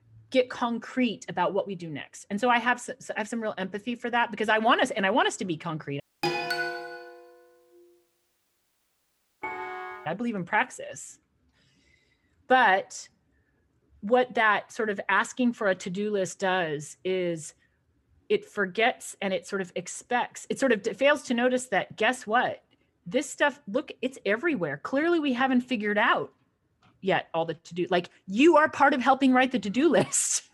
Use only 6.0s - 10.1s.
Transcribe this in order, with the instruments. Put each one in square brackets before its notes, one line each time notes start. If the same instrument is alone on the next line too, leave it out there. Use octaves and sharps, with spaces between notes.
[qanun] F4 B4 [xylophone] G#5
[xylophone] F#6
[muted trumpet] G#3 [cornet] F#4 [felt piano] A5 [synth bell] C#7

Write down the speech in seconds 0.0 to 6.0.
get concrete about what we do next. And so i have i have some real empathy for that because i want us and i want us to be concrete.